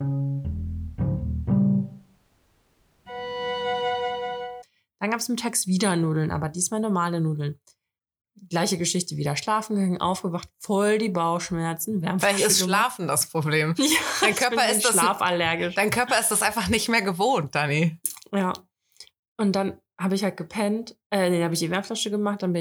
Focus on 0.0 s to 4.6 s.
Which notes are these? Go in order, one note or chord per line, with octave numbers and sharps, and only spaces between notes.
C#3
E1
B1 G#2 C#3 F3
D#1
A#2 C#3 F3 G3
B4 F#5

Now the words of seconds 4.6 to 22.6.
Dann gab es mittags wieder Nudeln, aber diesmal normale Nudeln. Gleiche Geschichte, wieder schlafen gegangen, aufgewacht, voll die Bauchschmerzen. Wärmflasche Vielleicht ist. Schlafen das Problem. Ja, Dein Körper ist das- schlafallergisch. Dein Körper ist das einfach nicht mehr gewohnt, Dani. Ja. Und dann habe ich halt gepennt, äh, dann habe ich die Wärmflasche gemacht, dann bin